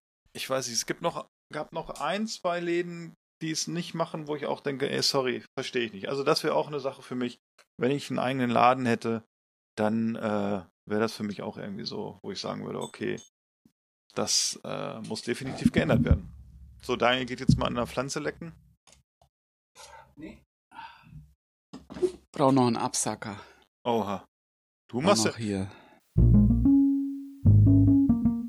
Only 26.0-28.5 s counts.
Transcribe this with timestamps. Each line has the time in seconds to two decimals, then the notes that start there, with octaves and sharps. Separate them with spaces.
26.18 A#1 A#2 F3
26.34 G#3
26.50 A#3
26.65 C#4
27.45 G#1 G#2 A#3
27.66 C#4
27.87 C#4
28.09 A#3
28.25 A#3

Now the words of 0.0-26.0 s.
Ich weiß nicht, es gibt noch, gab noch ein, zwei Läden, die es nicht machen, wo ich auch denke, ey, sorry, verstehe ich nicht. Also das wäre auch eine Sache für mich. Wenn ich einen eigenen Laden hätte, dann äh, wäre das für mich auch irgendwie so, wo ich sagen würde, okay, das äh, muss definitiv geändert werden. So, Daniel geht jetzt mal an der Pflanze lecken. Brauch noch einen Absacker. Oha. Du machst ja. hier.